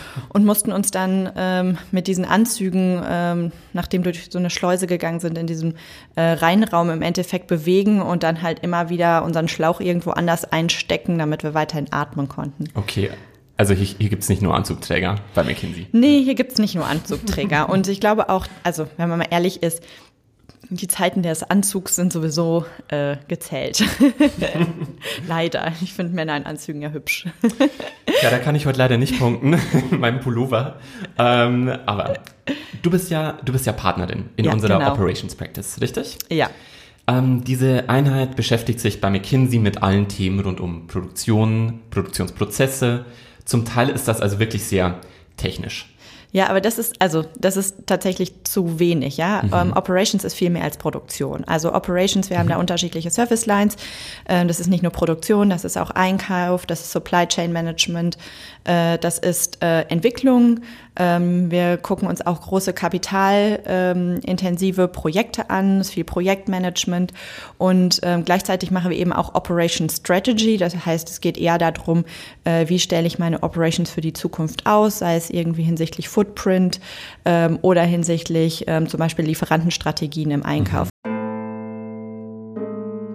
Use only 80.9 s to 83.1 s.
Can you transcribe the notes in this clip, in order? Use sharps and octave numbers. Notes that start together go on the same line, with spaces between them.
A2 C5
G#3 A3